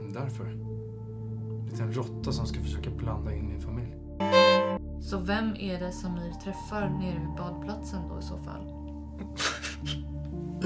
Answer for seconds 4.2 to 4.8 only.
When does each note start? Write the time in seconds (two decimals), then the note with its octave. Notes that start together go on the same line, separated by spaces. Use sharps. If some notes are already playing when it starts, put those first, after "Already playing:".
Already playing: G2 G3 E4 A4 D5
4.33 C5